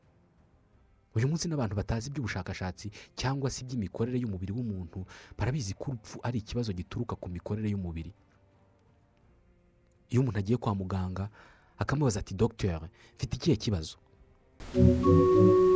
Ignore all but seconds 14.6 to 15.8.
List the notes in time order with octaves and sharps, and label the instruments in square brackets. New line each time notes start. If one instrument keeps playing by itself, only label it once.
[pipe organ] E2 B2 F#3
F#2 E3 F#4
G#2 F#3